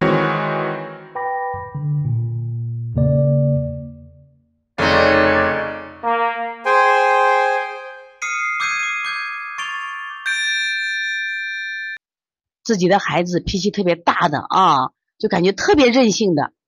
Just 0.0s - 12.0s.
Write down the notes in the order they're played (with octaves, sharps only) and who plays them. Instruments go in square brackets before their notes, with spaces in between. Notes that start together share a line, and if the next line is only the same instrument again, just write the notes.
[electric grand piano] D#3 E3 G#3 C4 F#4 C#5
[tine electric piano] B4 G5 B5 D6 A#6
D3
A#2
E2 C#3 A#3 D5
[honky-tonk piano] F1 [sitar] C#3 D#4 [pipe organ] C#5 D5
[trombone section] A#3
[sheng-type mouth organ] G#4 C5 G5 G#5 C6
[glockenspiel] D#6 F6 C7 C#7 D#7
D6 E6 G6 G#6 C7 D#7
D6 D#7
D6 G6 G#6
C#6 A6 D7 F7 G7
[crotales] G6 A6 D7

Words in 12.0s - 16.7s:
自己的孩子脾气特别大的啊，就感觉特别任性的